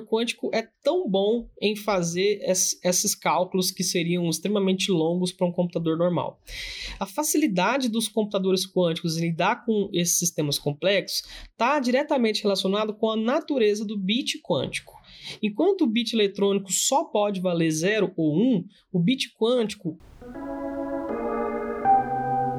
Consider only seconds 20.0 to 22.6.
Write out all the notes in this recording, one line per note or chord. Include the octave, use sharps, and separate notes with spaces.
B3
C#4 E4
A#3 D4 G#4
C3 B3 G5